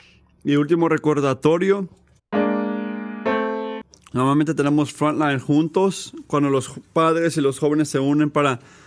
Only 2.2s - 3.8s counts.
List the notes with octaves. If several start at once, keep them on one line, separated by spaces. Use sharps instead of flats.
G#3 A#3 D4
A3 C4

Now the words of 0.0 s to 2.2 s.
Y último recordatorio,